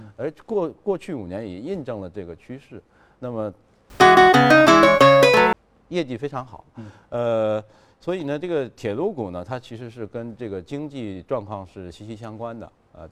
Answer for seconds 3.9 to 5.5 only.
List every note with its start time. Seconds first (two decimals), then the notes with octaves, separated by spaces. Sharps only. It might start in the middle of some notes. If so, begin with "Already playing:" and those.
4.00 E3 G#3 F#4
4.17 F#4
4.34 C#3 B3
4.50 D#4
4.67 E3 G#3 E4
4.83 C#5
5.00 C#3 C#5
5.23 B4
5.33 F#3 A3